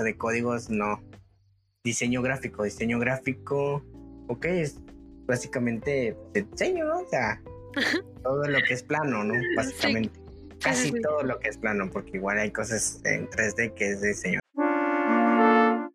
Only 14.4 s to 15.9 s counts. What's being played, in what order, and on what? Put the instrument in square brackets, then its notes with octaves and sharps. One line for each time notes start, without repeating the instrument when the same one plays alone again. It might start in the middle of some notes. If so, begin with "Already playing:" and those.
[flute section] C#4 D4 F4
[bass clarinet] A#3
[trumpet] A4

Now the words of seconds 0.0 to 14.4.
de códigos, no diseño gráfico. Diseño gráfico, ok, es básicamente diseño, ¿no? O sea, todo lo que es plano, ¿no? Básicamente. Casi todo lo que es plano, porque igual hay cosas en 3D que es diseño